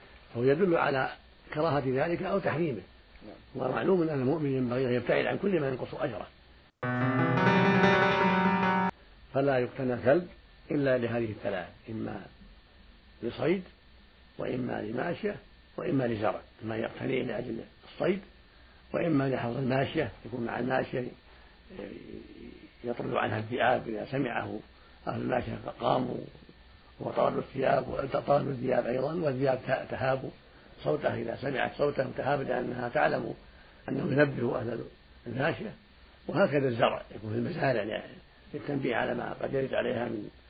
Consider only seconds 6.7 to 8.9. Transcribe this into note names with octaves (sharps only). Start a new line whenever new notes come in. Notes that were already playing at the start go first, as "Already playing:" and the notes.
B2
C3
E3
F#3
G3
F#3
G3
F#3
G3
F#3
G3
F#3
G3
F#3
G3
F#3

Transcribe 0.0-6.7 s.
هو يدل على كراهة ذلك أو تحريمه. ومعلوم أن المؤمن ينبغي أن يبتعد عن كل ما ينقص أجره.